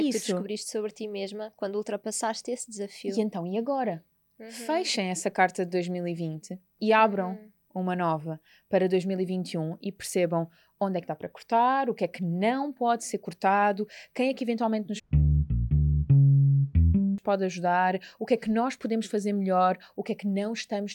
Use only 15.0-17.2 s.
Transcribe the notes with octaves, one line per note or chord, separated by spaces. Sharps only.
D2
A#1
D2
C#3
E2
G3